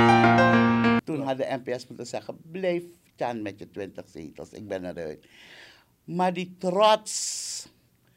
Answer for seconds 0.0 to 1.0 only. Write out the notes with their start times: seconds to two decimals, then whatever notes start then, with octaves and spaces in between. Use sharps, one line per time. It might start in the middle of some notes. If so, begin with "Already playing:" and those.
Already playing: A#2
0.09 G5
0.24 A#2 F5
0.38 C5
0.53 A#3
0.84 A#3